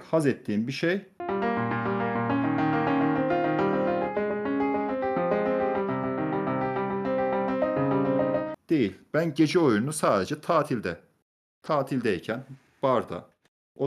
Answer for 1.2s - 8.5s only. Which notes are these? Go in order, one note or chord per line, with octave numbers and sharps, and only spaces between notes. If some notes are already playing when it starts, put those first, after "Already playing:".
Already playing: F4
G3
A#3
A#2
A#2
G3
A#3
A#2
C#4
D#3
D#3
A#3
C#4
D#3
C4
F4
D#3
G3
C4
F4
G#4
G#3
G#3
C#4
G#4
G#3
C4
G4
F3
G#3
C4
G4
G3
C3
C3
D#3
G3
C3
G4
G3
G3
C4
G4
G3
C4
D#4
C#3
G3
C4
D#4
D#4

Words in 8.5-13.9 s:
değil. Ben gece oyununu sadece tatilde, tatildeyken, barda. O